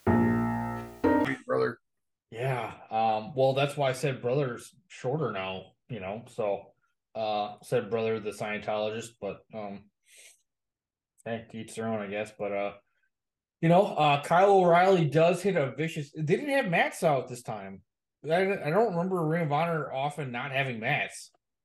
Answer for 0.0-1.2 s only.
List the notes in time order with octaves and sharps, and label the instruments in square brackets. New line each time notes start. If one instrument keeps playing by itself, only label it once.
[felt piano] A#1
C4 D4 D#4 A#4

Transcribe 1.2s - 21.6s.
for me, brother. Yeah. Um. Well, that's why I said brother's shorter now. You know. So, uh, said brother the Scientologist, but um, hey, each their own, I guess. But uh, you know, uh, Kyle O'Reilly does hit a vicious. They didn't have mats out this time. I, I don't remember Ring of Honor often not having mats.